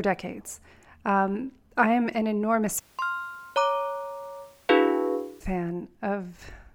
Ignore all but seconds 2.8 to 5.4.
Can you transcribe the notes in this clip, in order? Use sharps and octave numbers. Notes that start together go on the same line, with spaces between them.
C6 F6
C#5 A#5 D6
D4 E4 F#4 G#4 B4 F5